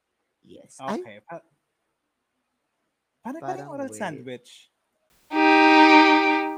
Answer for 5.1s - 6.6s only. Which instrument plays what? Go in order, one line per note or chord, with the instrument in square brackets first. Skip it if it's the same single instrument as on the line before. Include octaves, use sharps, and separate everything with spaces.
[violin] D#4 G4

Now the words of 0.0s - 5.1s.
Yes. Ay, Okay. Pa- paano ba Parang yung oral wait. sandwich?